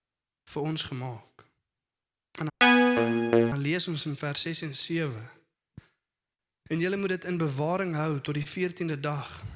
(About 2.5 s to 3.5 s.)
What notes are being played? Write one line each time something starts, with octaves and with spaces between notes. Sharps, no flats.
B3 G#5
A#2
A#2